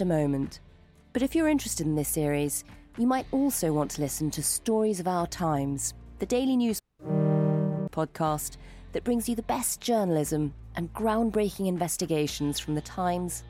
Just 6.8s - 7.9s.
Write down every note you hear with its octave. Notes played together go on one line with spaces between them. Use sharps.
D#3 G3